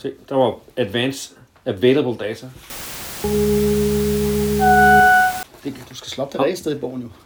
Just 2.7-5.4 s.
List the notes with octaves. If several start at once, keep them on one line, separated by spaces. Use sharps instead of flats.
D2 G#3 G#4
F#5